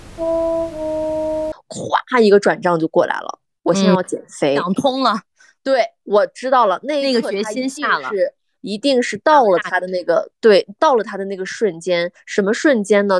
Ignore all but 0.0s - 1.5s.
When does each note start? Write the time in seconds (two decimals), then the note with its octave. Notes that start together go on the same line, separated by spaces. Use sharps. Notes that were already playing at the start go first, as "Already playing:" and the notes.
0.19 E4
0.72 D#4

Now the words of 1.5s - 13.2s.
咵一个转账就过来了。我现在要减肥，想通了。对，我知道了，那那个决心下了，是一定是到了他的那个对，到了他的那个瞬间，什么瞬间呢？